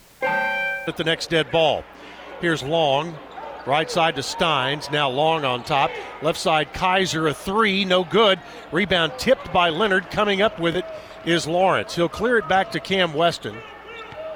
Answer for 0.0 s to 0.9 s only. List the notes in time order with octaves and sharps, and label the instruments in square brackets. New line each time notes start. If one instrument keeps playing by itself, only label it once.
[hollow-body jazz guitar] C5 C#5 A5 [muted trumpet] G5